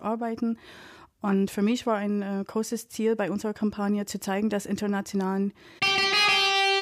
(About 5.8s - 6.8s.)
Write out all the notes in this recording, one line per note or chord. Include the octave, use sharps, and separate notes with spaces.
G4
G4
G#4
G4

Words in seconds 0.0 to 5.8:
arbeiten. Und für mich war ein äh, großes Ziel bei unserer Kampagne zu zeigen, dass internationalen